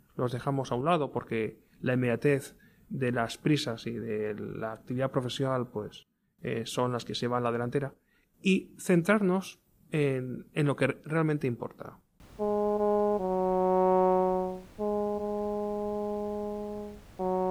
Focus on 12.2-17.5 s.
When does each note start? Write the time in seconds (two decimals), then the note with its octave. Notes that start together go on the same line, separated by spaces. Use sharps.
12.39 G#3
12.79 G#3
13.19 F#3
14.79 G#3
15.19 G#3
17.19 F#3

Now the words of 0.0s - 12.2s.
los dejamos a un lado porque la inmediatez de las prisas y de la actividad profesional pues eh, son las que se van la delantera y centrarnos en, en lo que realmente importa.